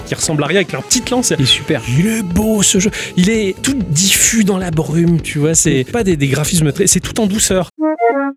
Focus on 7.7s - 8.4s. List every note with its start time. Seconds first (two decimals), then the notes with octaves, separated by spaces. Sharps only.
7.80 D#4
7.96 A#4 F5
8.12 C#4